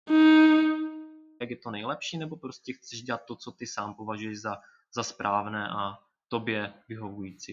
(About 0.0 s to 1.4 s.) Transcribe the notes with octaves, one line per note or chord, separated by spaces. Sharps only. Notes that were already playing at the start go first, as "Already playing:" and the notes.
D#4